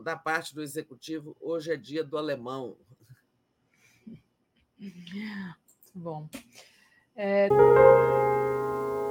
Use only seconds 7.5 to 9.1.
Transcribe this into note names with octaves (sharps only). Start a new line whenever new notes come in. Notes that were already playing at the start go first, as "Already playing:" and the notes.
Already playing: C3 G#4
A#4
C5